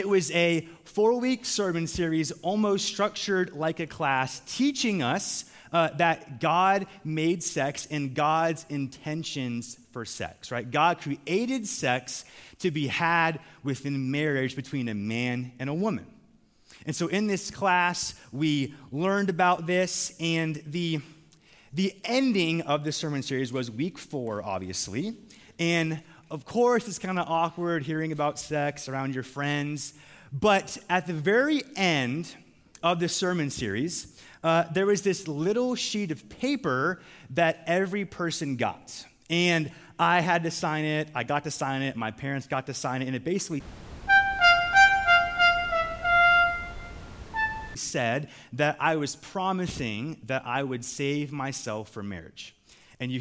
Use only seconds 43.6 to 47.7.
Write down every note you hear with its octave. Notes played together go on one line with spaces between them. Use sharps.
G5
F5
G5
F5
F5
E5
F5
A5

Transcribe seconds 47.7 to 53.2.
said that I was promising that I would save myself for marriage. And you